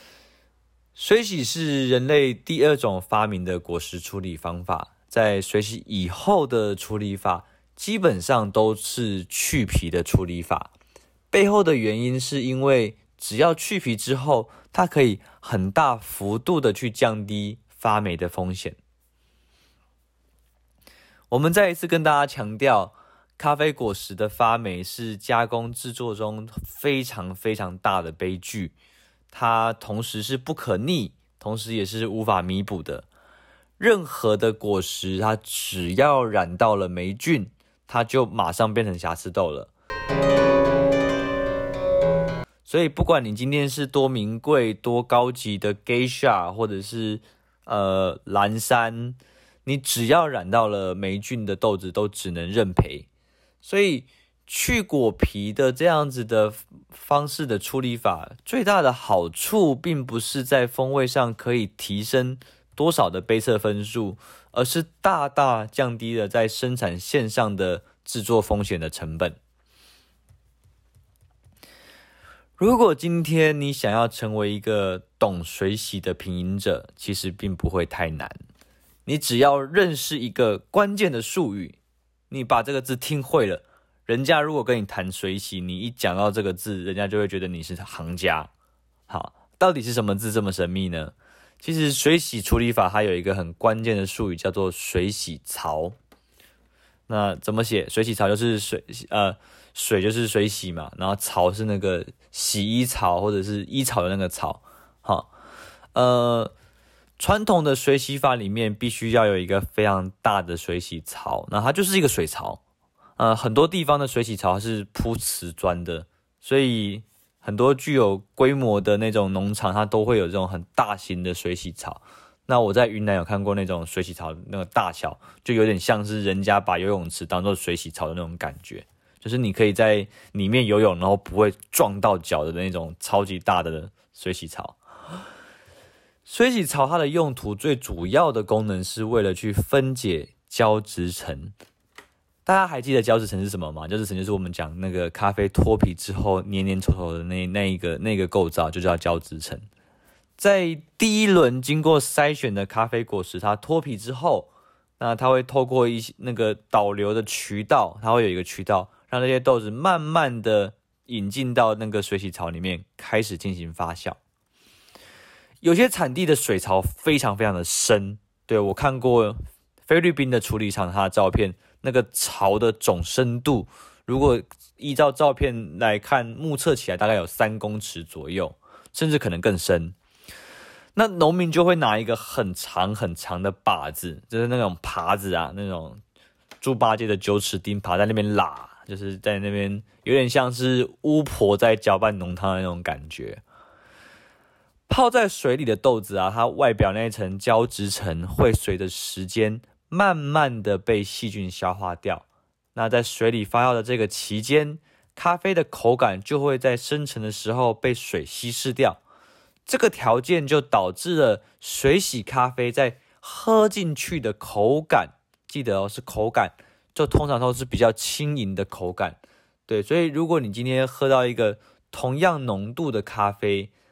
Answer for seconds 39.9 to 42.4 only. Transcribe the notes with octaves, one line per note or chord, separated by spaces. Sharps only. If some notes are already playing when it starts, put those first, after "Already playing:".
Already playing: A#4 C5
C#3 E3 G3
D#5
D5
F2 B4 C#5
C#3 E3 G3
B2 D5
D#5
C5 D5
F#3
B2
F#3
E2
B2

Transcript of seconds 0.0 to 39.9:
水洗是人类第二种发明的果实处理方法，在水洗以后的处理法基本上都是去皮的处理法。背后的原因是因为只要去皮之后，它可以很大幅度的去降低发霉的风险。我们再一次跟大家强调，咖啡果实的发霉是加工制作中非常非常大的悲剧。它同时是不可逆，同时也是无法弥补的。任何的果实，它只要染到了霉菌，它就马上变成瑕疵豆了。